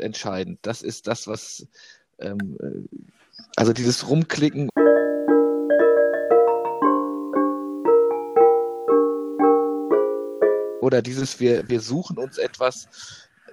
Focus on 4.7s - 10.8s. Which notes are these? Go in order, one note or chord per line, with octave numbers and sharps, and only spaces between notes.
D4 F4 A#4 D#5
D5
D#5
D4 F4 A#4
D5
F4 A#4 D#5
D5
D#5
F4 A#4 F5
A#5
A#5
D4 G4 C5 C6
D4 G4 C5
F4 A#4 A#5
G#5
F4 A#4 G5
D4 G4 A#4
D4 G4 A#4 G5
F4 G#4 C5
F4 G#4 C5 D#5